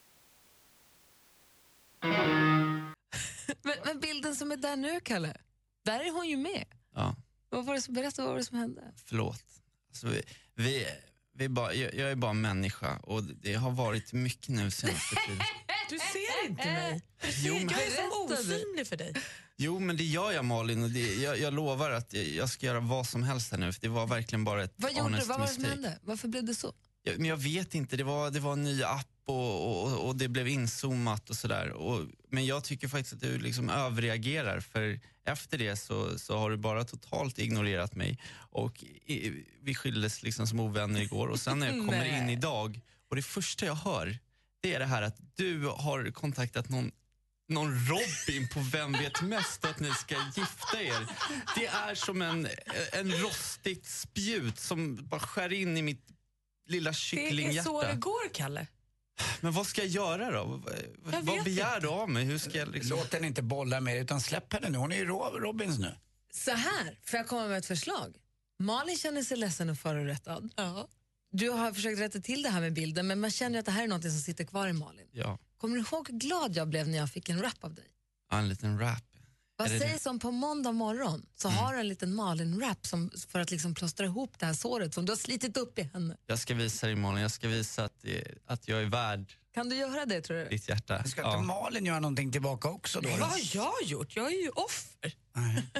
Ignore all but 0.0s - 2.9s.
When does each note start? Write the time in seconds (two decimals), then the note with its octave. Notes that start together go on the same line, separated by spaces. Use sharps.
2.04 E3
2.11 G#3
2.18 F#3
2.24 D#3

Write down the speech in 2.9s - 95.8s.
Men, men bilden som är där nu, Kalle, där är hon ju med. Ja, Vad var det som, berätta vad var det som hände. förlåt. Alltså, vi, vi, vi bara, jag, jag är bara människa och det har varit mycket nu senaste tiden. Du ser inte mig. Ser, Jo, men- jag är du. osynlig för dig. Jo, men det gör jag Malin och det, jag, jag lovar att jag, jag ska göra vad som helst här nu för det var verkligen bara ett Vad gjorde du? Vad var det som hände? Varför blev det så? Jag, men jag vet inte, det var, det var en ny app och, och, och det blev inzoomat och sådär. Men jag tycker faktiskt att du liksom överreagerar för efter det så, så har du bara totalt ignorerat mig. Och i, vi skildes liksom som ovänner igår och sen när jag kommer in idag och det första jag hör det är det här att du har kontaktat någon någon Robin på Vem vet mest att ni ska gifta er. Det är som en, en rostigt spjut som bara skär in i mitt lilla Det är kycklinghjärta. så det går, Kalle. Men vad ska jag göra då? Vad- Jag Vad begär inte. du av mig? Hur ska jag liksom... Låt den inte bolla med utan släpp henne nu. Hon är ju Ro- Robins nu. Så här, får jag komma med ett förslag? Malin känner sig ledsen och förorättad. Ja. Du har försökt rätta till det här med bilden men man känner att det här är något som sitter kvar i Malin. Ja, Kommer du ihåg hur glad jag blev när jag fick en rap av dig? ja, en liten rap. Vad Är det Mm. sägs om på måndag morgon så har du en liten Malin-rap som, för att liksom plåstra ihop det här såret som du har slitit upp i henne. Jag ska visa dig Malin, jag ska visa att, att jag är värd Kan du göra det tror du? ditt hjärta. Ska inte Malin göra någonting tillbaka också då? Vad har jag gjort? Jag är ju offer.